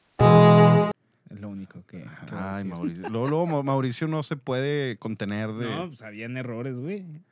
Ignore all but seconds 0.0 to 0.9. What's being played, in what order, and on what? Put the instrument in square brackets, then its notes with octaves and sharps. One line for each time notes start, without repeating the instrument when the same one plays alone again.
[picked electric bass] B2 E3 [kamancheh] G#3